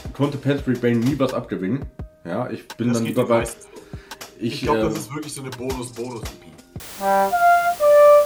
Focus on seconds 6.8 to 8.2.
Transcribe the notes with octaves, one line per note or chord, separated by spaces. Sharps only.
G3
F5
D5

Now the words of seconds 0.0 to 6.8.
konnte Patrick Bang nie was abgewinnen. Ja, ich bin Das dann lieber bei. Ich, Ich glaube, ähm, das ist wirklich so eine Bonus-Bonus-EP.